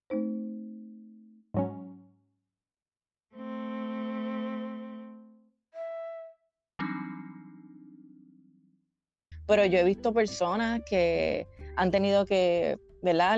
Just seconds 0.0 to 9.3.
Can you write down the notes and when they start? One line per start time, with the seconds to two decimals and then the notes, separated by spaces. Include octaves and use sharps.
0.10 A3 C4 D#4 C5
1.54 G#2 F#3 C#4
3.35 A3 C4
5.74 E5
6.79 E3 F#3 G3 C4 D4 D#4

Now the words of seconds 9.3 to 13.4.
Pero yo he visto personas que han tenido que, ¿verdad?